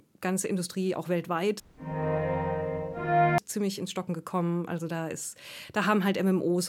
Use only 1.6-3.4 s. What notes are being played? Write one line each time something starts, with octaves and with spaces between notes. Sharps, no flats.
F2 D#3 C4
D#3 A#3 F4